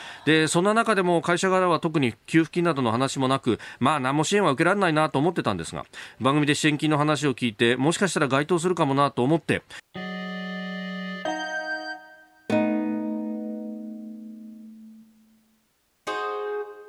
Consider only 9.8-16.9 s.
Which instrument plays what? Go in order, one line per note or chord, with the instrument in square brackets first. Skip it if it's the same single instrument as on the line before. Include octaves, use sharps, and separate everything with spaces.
[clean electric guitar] F#3 [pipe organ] G#4 D5 D#5
[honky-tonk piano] D#4 [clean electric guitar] F5 F#5 A#5 [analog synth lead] G6
[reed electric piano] A3 [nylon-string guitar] B3 D#4
[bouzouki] D#4 F#4 G#4 C5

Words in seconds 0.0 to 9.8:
で、そんな中でも会社側は特に給付金などの話もなく、まあ何も支援は受けられないなと思ってたんですが、番組で支援金の話を聞いて、もしかしたら該当するかもなと思って、